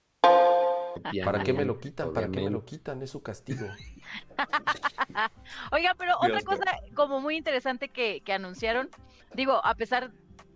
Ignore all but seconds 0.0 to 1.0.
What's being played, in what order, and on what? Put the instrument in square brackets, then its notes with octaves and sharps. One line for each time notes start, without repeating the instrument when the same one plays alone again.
[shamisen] F3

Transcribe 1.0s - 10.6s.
¿Para qué me lo quitan? ¿Para qué me lo quitan? Es su castigo. Oiga, pero Dios otra cosa como muy interesante que, que anunciaron, digo, a pesar